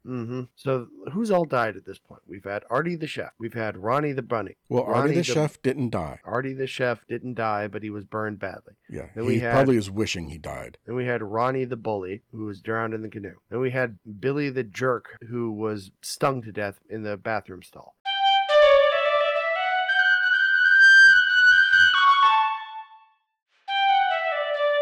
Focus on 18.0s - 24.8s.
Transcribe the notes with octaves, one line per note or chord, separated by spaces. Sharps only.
G5
D5
C#5
D5
E5
D5
E5
E5
F#5
G6
F#6
F#6
G6
F#6
F#6
G6
F#6
F#6
G6
F#6
C#6
C#6
A5
G5
F#5
E5
D5
D5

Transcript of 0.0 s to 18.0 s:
hmm So who's all died at this point? We've had Artie the chef. We've had Ronnie the bunny. Well, Artie Ronnie the chef didn't die. Artie the chef didn't die, but he was burned badly. Yeah, Then he we had- probably is wishing he died. Then we had Ronnie the bully, who was drowned in the canoe. Then we had Billy the jerk, who was stung to death in the bathroom stall.